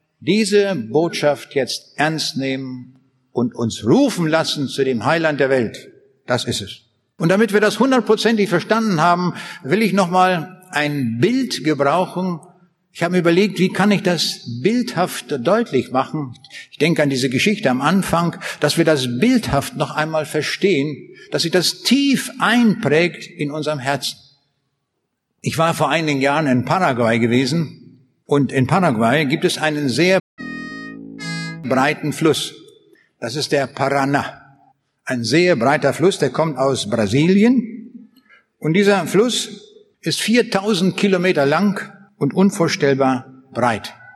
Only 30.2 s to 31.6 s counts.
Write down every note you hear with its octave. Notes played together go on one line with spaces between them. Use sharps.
E1 D#5
A1
E3 G#4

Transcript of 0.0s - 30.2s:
diese Botschaft jetzt ernst nehmen und uns rufen lassen zu dem Heiland der Welt. Das ist es. Und damit wir das hundertprozentig verstanden haben, will ich nochmal ein Bild gebrauchen. Ich habe mir überlegt, wie kann ich das bildhaft deutlich machen? Ich denke an diese Geschichte am Anfang, dass wir das bildhaft noch einmal verstehen, dass sich das tief einprägt in unserem Herzen. Ich war vor einigen Jahren in Paraguay gewesen und in Paraguay gibt es einen sehr